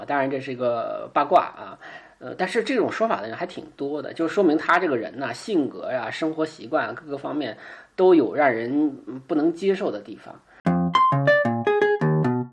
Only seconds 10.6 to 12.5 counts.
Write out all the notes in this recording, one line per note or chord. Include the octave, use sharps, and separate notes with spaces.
F2
C6
C#3
D5
A#2
G#4
G#4
D#2
B2